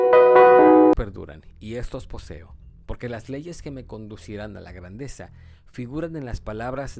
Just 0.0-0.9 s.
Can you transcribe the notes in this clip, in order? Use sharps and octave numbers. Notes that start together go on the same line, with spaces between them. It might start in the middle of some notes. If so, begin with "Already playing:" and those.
Already playing: F#4 B4
B4 D#5
F#4 B4
D#4 G#4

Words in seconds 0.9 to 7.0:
perduran, y estos poseo, porque las leyes que me conducirán a la grandeza figuran en las palabras